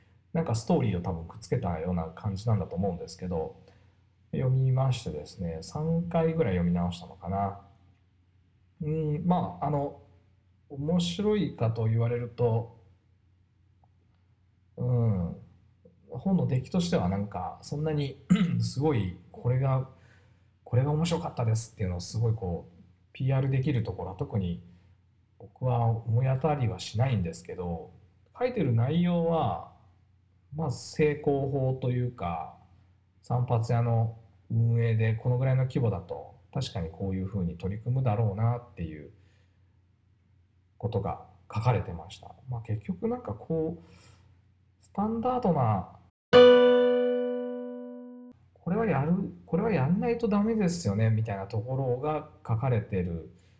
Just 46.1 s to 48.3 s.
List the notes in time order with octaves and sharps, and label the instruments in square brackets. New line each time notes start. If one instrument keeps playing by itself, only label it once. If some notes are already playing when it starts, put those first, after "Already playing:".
[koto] B3 D5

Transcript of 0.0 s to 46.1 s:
なんかストーリーを多分くっつけたような感じなんだと思うんですけど 読みましてですね3回ぐらい読み直したのかな。うんまああの面白いかと言われるとうん本の出来としてはなんかそんなにすごいこれがこれが面白かったですっていうのをすごいこう PR できるところは特に 僕は思い当たりはしないんですけど書いてる内容はまあ成功法というか散髪屋の運営でこのぐらいの規模だと確かにこういうふうに取り組むだろうなっていうことが書かれてました。まあ、結局なんかこうスタンダードな